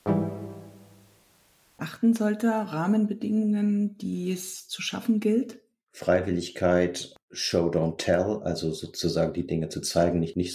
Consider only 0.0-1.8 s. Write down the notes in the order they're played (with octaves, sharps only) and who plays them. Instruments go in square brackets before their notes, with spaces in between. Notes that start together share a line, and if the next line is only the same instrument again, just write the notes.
[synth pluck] G#2 E3 G3